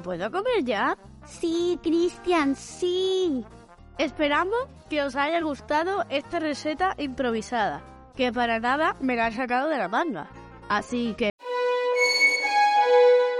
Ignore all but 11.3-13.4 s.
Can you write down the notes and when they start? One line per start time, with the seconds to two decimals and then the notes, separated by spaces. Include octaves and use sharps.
11.43 B4
11.97 C#7
12.45 G#5
12.80 B4